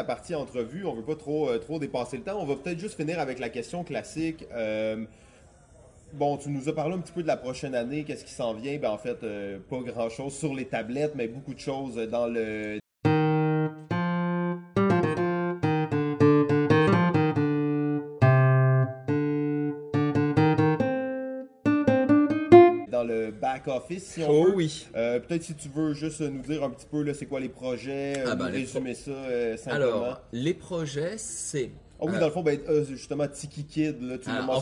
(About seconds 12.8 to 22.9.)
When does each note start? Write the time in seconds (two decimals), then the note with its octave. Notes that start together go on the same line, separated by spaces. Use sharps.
13.05 D#3
13.91 F3
14.76 G3
14.90 F3
15.03 D#3
15.17 F3
15.63 D#3
15.92 D3
16.20 D3
16.49 D3
16.70 D#3
16.87 G3
16.92 F3
17.14 D#3
17.36 D3
18.22 C3
19.08 D3
19.94 D3
20.15 D3
20.37 D#3
20.58 D#3
20.80 C4
21.66 D4
21.87 C4
22.09 D4
22.30 D#4
22.52 F4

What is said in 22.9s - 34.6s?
dans le back-office, si on Oh veut. oui. Euh, Peut-être si tu veux juste nous dire un petit peu, là, c'est quoi les projets, Ah ben, résumer ça euh, simplement. Alors, les projets, c'est. Ah oui, euh, dans le fond, ben, euh, justement, Tiki Kid, là, tu Ah, en